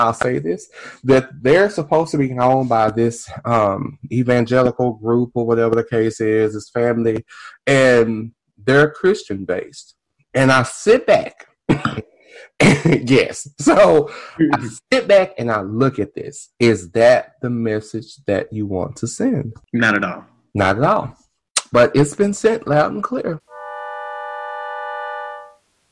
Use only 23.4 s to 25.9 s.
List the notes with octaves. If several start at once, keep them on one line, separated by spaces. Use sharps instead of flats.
B4 D5 G#5 A5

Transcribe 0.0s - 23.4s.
I'll say this that they're supposed to be owned by this um, evangelical group or whatever the case is, this family, and they're Christian based. And I sit back yes. So I sit back and I look at this. Is that the message that you want to send? Not at all. Not at all. But it's been sent loud and clear.